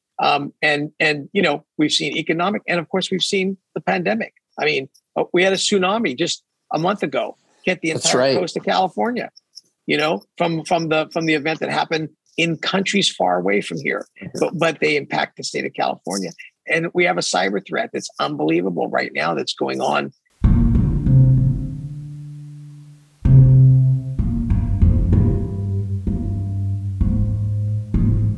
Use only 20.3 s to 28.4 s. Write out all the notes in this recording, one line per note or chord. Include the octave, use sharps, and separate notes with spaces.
A#2
D3
C3
D3
C3
A#2
G2
F2
G2
G2
G#2
G#2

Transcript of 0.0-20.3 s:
Um, and and you know, we've seen economic, and of course, we've seen the pandemic. I mean, uh, we had a tsunami just a month ago hit the entire right. coast of California. You know, from from the from the event that happened in countries far away from here, but, but they impact the state of California. And we have a cyber threat that's unbelievable right now that's going on